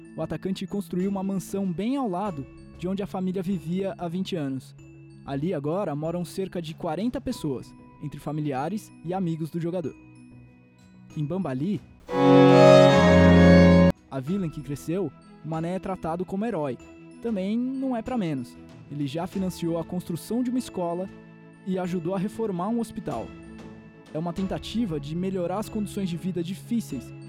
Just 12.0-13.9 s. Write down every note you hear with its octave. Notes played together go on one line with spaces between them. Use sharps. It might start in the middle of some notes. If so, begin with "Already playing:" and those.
C#3 F#3 C#4 B4
D#5
F2 F3 G#3 D#4 C#5
C#5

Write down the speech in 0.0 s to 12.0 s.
o atacante construiu uma mansão bem ao lado de onde a família vivia há 20 anos. Ali agora moram cerca de 40 pessoas, entre familiares e amigos do jogador. Em Bambali,